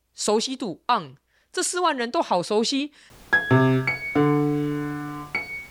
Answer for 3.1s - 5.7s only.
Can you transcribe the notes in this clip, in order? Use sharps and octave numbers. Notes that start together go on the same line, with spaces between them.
G#6
C3
C#7
D3
C#7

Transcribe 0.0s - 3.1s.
熟悉度 on，这四万人都好熟悉，